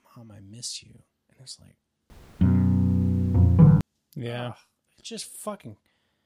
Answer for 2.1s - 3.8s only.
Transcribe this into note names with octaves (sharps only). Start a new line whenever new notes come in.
F#2 B2
F2 A#2
A1 G2 D3 E3